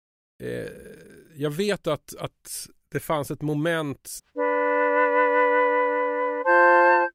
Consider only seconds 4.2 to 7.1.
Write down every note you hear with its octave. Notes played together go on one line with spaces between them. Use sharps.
D4 B4
F4 C5 A5 G6